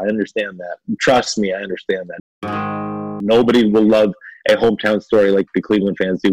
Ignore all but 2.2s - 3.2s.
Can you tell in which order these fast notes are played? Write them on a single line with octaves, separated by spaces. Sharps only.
G#2 G#3 D#3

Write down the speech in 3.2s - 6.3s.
Nobody will love a hometown story like the Cleveland fans do.